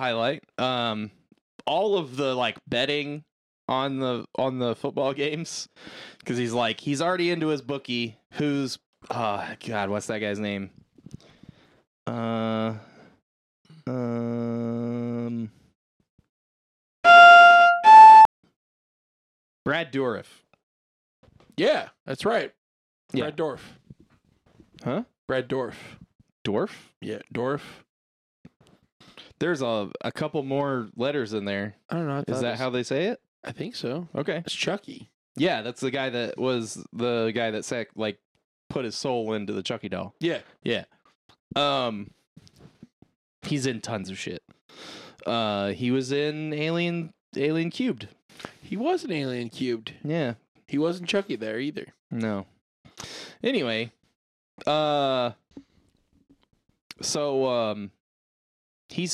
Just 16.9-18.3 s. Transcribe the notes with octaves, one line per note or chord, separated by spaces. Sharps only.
F5
A5